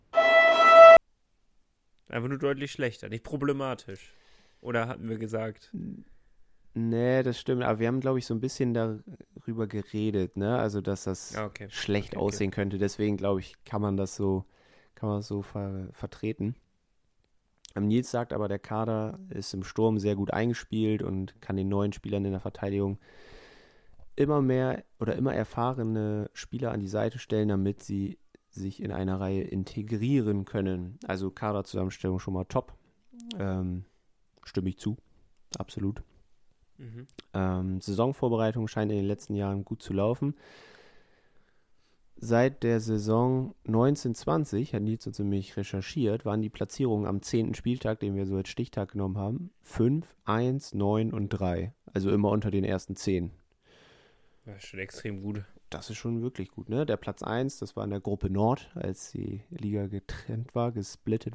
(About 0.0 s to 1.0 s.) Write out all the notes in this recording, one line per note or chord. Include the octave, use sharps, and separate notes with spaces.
E5
E5